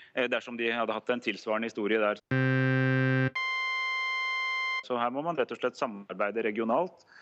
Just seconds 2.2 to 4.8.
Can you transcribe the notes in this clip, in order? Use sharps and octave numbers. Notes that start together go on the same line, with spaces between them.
C3
C6